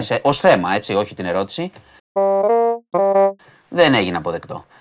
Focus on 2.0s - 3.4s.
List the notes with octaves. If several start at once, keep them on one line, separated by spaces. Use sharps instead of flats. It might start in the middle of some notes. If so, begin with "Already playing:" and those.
G3
G#3
A#3
F3
G3
G3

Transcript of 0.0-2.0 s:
σε, ως θέμα, έτσι, όχι την ερώτηση.